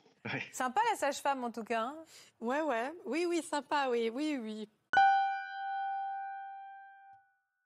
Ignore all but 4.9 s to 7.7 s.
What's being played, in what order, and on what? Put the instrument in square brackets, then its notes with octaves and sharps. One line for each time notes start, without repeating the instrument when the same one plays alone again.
[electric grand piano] G5 F#6